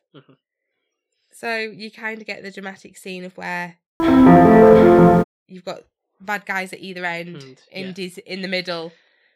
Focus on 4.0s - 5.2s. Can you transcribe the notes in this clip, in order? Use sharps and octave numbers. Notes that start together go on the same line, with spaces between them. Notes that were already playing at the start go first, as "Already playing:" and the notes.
Already playing: E4
C4
F3
A3
C5
F4
F3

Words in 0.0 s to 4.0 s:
Mhm. So you kind of get the dramatic scene of where